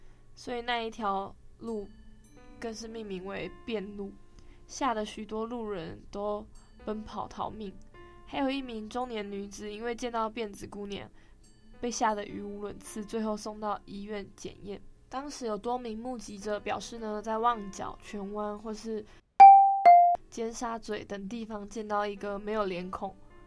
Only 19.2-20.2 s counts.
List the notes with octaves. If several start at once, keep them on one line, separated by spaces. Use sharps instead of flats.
G5
F5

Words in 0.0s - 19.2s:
所以那一条路更是命名为辫路。吓得许多路人都奔跑逃命，还有一名中年女子因为见到辫子姑娘，被吓得语无伦次，最后送到医院检验。当时有多名目击者表示呢，在旺角、荃湾或是